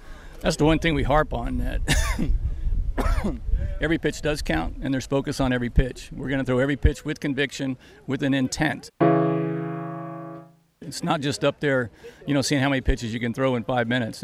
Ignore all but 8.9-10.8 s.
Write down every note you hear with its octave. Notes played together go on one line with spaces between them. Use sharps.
C#3 E3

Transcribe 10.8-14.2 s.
It's not just up there, you know, seeing how many pitches you can throw in five minutes.